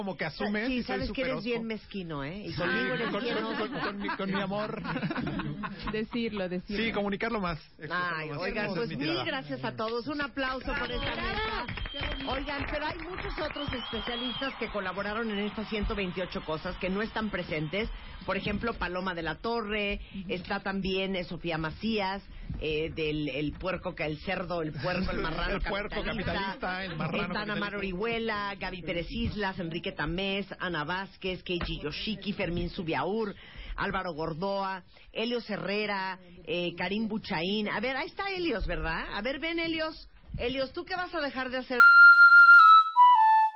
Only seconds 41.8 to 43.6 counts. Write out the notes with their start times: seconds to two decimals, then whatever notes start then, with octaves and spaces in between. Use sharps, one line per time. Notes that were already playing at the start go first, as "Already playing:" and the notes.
Already playing: F6
42.59 E6
42.96 B5
43.15 A5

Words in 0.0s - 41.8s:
como que asumes Sí, sabes que eres bien mezquino, ¿eh? Y conmigo eres con, bien mi, con mi amor. Decirlo, decirlo. Sí, comunicarlo más. Ay, oigan, pues es mi mil gracias a todos. Un aplauso por esta. Oigan, pero hay muchos otros especialistas que colaboraron en estas 128 cosas que no están presentes. Por ejemplo, Paloma de la Torre, está también eh, Sofía Macías, eh, del el puerco, que el cerdo, el puerco, el marrano El puerco capitalista, el marrano Está Ana Mar capitalista. Orihuela, Gaby Pérez Islas, Enrique Tamés, Ana Vázquez, Keiji Yoshiki, Fermín Subiaur, Álvaro Gordoa, Helios Herrera, eh, Karim Buchaín. A ver, ahí está Helios, ¿verdad? A ver, ven Helios. Helios, ¿tú qué vas a dejar de hacer